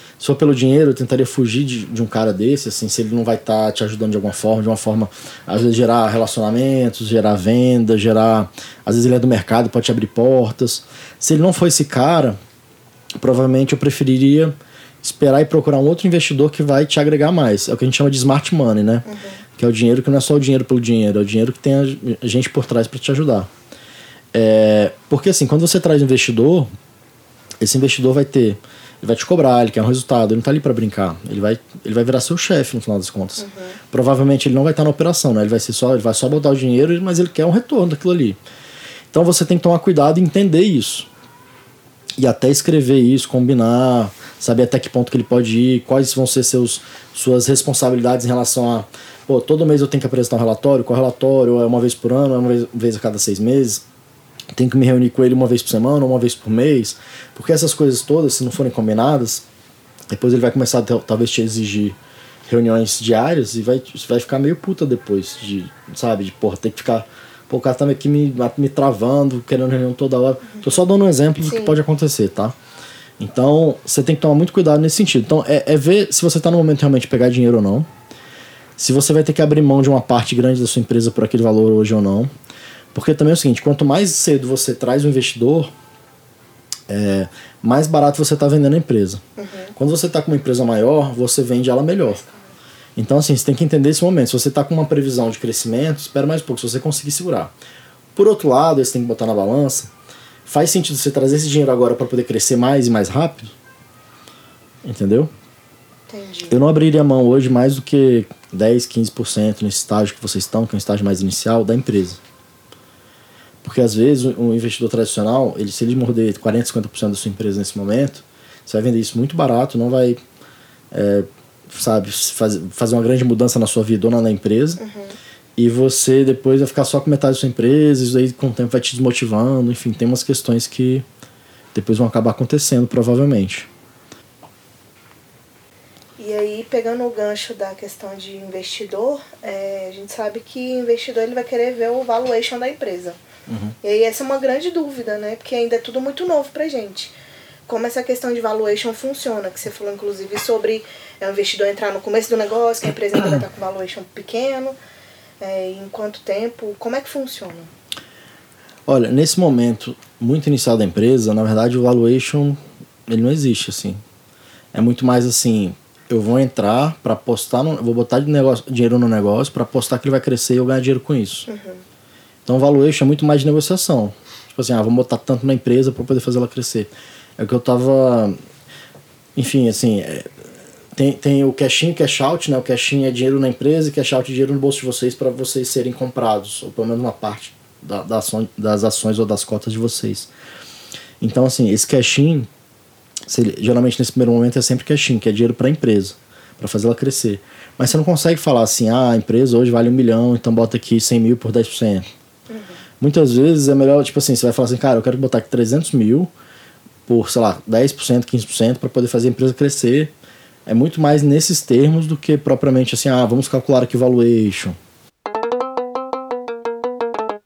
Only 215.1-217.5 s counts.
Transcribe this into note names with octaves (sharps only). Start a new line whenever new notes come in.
G#3
A3
A#3
B3
C4
B3
C4
C4
B3
A#3
A#3
B3
A#3
G#3
A3
G#3